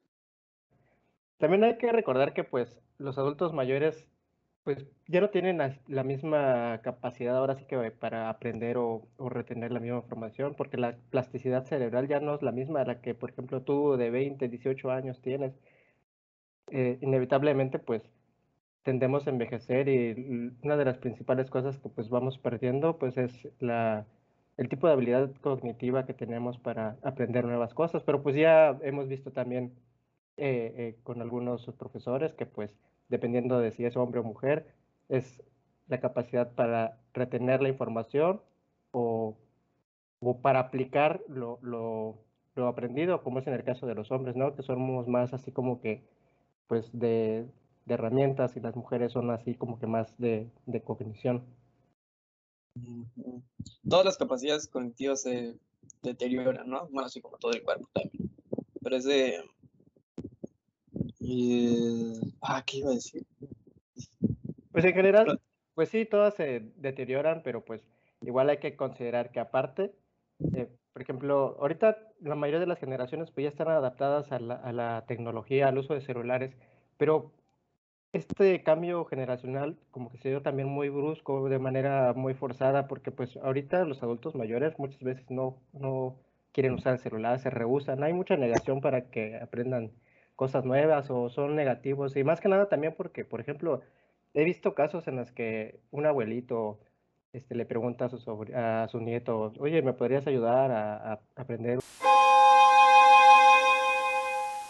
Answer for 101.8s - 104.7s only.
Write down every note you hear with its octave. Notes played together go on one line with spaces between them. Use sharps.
C5 G#5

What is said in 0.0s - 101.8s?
También hay que recordar que pues los adultos mayores pues ya no tienen la, misma capacidad ahora sí que para aprender o, retener la misma información, porque la plasticidad cerebral ya no es la misma a la que, por ejemplo, tú de 20, 18 años tienes. Eh, inevitablemente, pues tendemos a envejecer y una de las principales cosas que pues vamos perdiendo, pues es la, el tipo de habilidad cognitiva que tenemos para aprender nuevas cosas, pero pues ya hemos visto también eh, eh, con algunos profesores que pues dependiendo de si es hombre o mujer, es la capacidad para retener la información o, o para aplicar lo, lo, lo, aprendido, como es en el caso de los hombres, ¿no? Que somos más así como que, pues, de, de herramientas y las mujeres son así como que más de, de cognición. Todas las capacidades cognitivas se deterioran, ¿no? Bueno, así como todo el cuerpo también. Pero es de, y, ah, ¿qué iba a decir? Pues en general, pues sí, todas se deterioran, pero pues igual hay que considerar que aparte, eh, por ejemplo, ahorita la mayoría de las generaciones pues ya están adaptadas a la, a la tecnología, al uso de celulares, pero este cambio generacional como que se dio también muy brusco, de manera muy forzada, porque pues ahorita los adultos mayores muchas veces no, no quieren usar el celular, se rehusan, hay mucha negación para que aprendan cosas nuevas o son negativos. Y más que nada también porque, por ejemplo, he visto casos en los que un abuelito este, le pregunta a su, a su nieto, oye, ¿me podrías ayudar a, aprender a